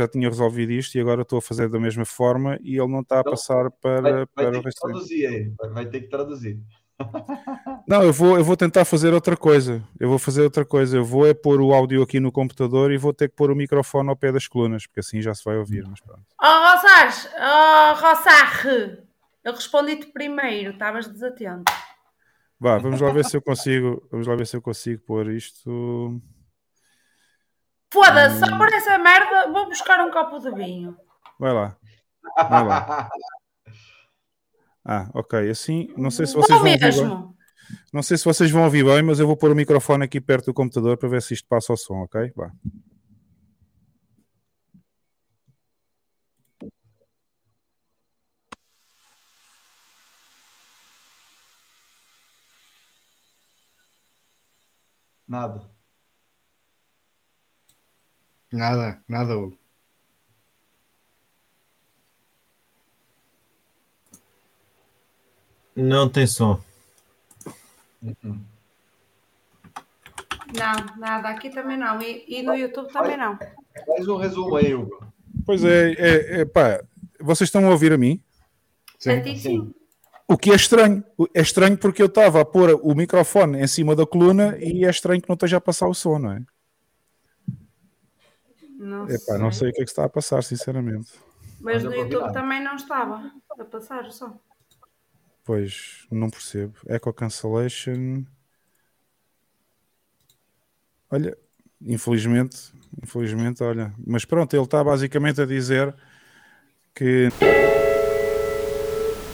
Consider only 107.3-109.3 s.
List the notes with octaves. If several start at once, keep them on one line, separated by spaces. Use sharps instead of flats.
G#4 A4 C#5 E5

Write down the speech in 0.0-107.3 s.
já tinha resolvido isto e agora estou a fazer da mesma forma e ele não está a Então, passar para, Vai, vai para o ter que resto. traduzir aí. Vai, vai ter que traduzir. Não, eu vou, eu vou tentar fazer outra coisa. Eu vou fazer outra coisa. Eu vou é pôr o áudio aqui no computador e vou ter que pôr o microfone ao pé das colunas, porque assim já se vai ouvir. Mas pronto. Oh, Rosares, oh, Rossarre, eu respondi-te primeiro, estavas desatento. Vá, vamos lá ver se eu consigo. Vamos lá ver se eu consigo pôr isto. Foda-se, só por essa merda vou buscar um copo de vinho. Vai lá. Vai lá. Ah, ok. Assim, não sei se vocês vão ouvir bem. Não sei se vocês vão ouvir bem, mas eu vou pôr o microfone aqui perto do computador para ver se isto passa o som, ok? Vá. Nada. Nada, nada, Hugo. Não tem som. Não, nada, aqui também não. E, e no YouTube também não. Faz um resumo aí, Hugo. Pois é, é, é pá, vocês estão a ouvir a mim? A ti sim. O que é estranho. É estranho porque eu estava a pôr o microfone em cima da coluna e é estranho que não esteja a passar o som, não é? Não Epá, sei. não sei o que é que está a passar, sinceramente. Mas no YouTube também não estava a passar o som. Pois, não percebo. Echo cancellation. Olha, infelizmente, infelizmente, olha. Mas pronto, ele está basicamente a dizer que